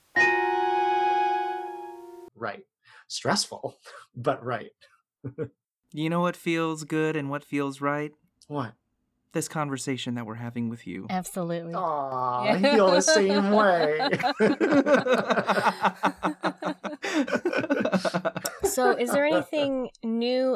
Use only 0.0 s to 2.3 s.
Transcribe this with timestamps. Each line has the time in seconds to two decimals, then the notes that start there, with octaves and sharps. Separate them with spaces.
0.16 F4 F#4 A#4 F#5 G#5 A#6 D#7